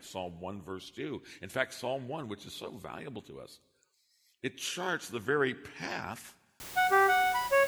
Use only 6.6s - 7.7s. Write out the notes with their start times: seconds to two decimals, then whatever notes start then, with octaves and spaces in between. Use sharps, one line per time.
6.76 F#5
6.91 G4
7.08 F#5
7.34 B5
7.52 C#5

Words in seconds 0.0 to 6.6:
Psalm 1, verse 2. In fact, Psalm 1, which is so valuable to us, it charts the very path